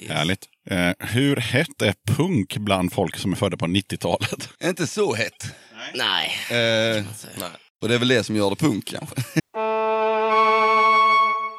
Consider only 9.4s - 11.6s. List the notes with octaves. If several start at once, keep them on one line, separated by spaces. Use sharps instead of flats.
A3
C#6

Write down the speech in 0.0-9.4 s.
Härligt. Eh, hur hett är punk bland folk som är födda på 90-talet? Inte så hett. Nej. Eh, och det är väl det som gör det punk kanske.